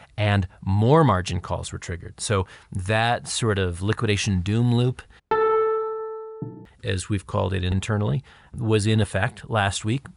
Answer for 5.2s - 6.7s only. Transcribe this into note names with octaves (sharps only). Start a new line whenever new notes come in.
A4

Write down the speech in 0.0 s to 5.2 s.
and more margin calls were triggered. So that sort of liquidation doom loop,